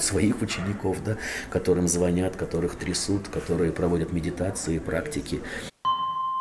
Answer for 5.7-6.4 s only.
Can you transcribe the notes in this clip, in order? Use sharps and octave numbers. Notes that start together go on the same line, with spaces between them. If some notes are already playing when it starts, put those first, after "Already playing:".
C6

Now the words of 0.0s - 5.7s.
своих учеников, да, которым звонят, которых трясут, которые проводят медитации, практики